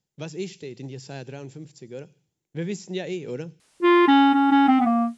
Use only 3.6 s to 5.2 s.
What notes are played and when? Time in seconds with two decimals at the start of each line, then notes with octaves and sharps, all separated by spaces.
3.83 F4
4.08 C#4
4.34 C#4
4.51 C#4
4.68 C4
4.81 B3
4.86 A#3